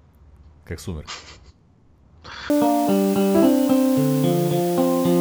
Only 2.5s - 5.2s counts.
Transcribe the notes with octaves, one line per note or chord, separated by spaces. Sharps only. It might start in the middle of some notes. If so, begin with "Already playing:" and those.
Already playing: D4
A#3
G3
G3
E4
C4 D4
C4
D3
F3
F3
C4
F3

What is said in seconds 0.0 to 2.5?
как сумер.